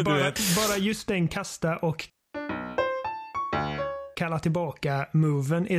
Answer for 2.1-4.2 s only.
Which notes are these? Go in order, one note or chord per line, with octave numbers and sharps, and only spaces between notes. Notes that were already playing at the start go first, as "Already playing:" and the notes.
D4
B1
C5
A5
C#6
D2
C#5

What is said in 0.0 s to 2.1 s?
bara, bara just den kasta och